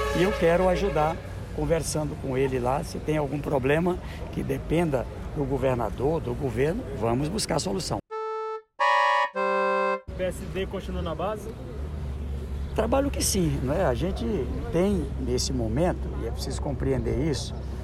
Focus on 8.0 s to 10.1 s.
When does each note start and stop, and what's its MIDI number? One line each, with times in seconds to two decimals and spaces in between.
8.11 8.56 69
8.80 9.24 73
8.80 9.24 74
8.80 9.24 80
8.80 9.24 82
8.80 9.24 83
8.80 9.24 85
9.35 9.94 55
9.35 9.94 72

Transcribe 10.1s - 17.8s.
O PSD continua na base? Trabalho que sim, não é? A gente tem nesse momento, e é preciso compreender isso,